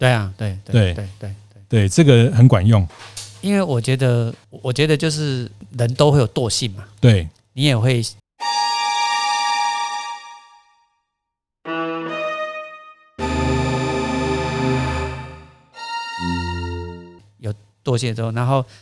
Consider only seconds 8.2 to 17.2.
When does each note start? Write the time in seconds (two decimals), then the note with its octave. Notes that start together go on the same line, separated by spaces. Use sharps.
8.43 G#5 A#5 D6
11.65 E3
12.08 D#5
13.18 D#2 C3 A5 D#6 D7
15.76 A#5 F6
16.19 F2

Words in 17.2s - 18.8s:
有惰性之后，然后。